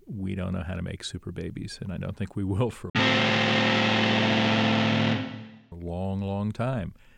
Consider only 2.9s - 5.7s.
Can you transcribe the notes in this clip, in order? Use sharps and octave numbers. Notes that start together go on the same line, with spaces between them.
A2 C4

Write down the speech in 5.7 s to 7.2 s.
a long, long time.